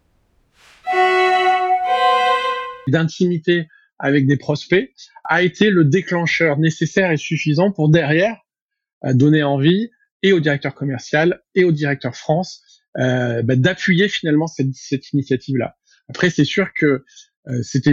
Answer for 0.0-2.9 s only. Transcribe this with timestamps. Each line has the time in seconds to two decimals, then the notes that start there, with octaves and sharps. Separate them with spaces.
0.87 F#4 E5 F#5
1.86 B4 C5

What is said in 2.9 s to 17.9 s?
d'intimité avec des prospects a été le déclencheur nécessaire et suffisant pour derrière euh, donner envie et au directeur commercial et au directeur France euh, bah, d'appuyer finalement cette, initiative-là. Après, c'est sûr que euh, c'était